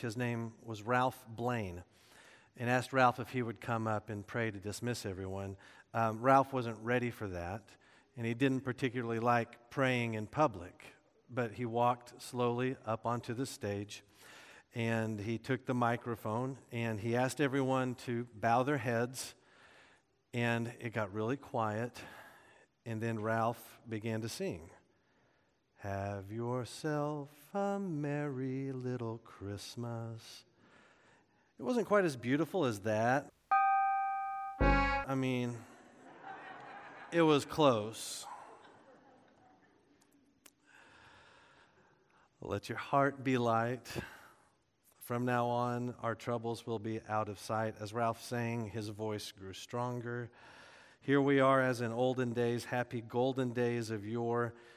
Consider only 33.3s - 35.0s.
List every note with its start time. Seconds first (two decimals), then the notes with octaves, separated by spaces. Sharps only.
33.51 G5 D#6
34.61 G1 C#4 C5